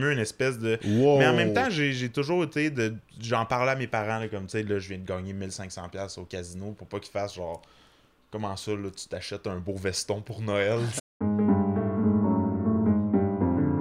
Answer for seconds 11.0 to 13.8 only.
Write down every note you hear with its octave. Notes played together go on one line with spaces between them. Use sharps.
G#2 G#3
G#3
G2 G3
A2 A3
A3
G#2 G#3
F#2 F#3
A2 A3
G#2 G#3
G2 G3
F2 F3
D3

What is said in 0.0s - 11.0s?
eu une espèce de... Wow. Mais en même temps, j'ai toujours été de. J'en parlais à mes parents, là, comme tu sais, là, je viens de gagner 1500$ au casino pour pas qu'ils fassent genre. Comment ça, là, tu t'achètes un beau veston pour Noël?